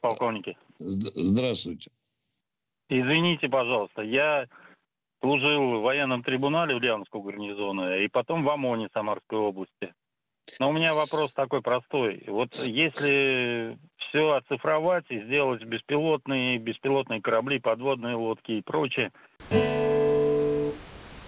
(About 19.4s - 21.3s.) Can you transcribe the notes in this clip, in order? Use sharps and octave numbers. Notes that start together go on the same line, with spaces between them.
D3 A3 B3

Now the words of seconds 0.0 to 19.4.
полковники. Здравствуйте. Извините, пожалуйста, я служил в военном трибунале Ульяновского гарнизона и потом в ОМОНе Самарской области. Но у меня вопрос такой простой. Вот если все оцифровать и сделать беспилотные, беспилотные корабли, подводные лодки и прочее,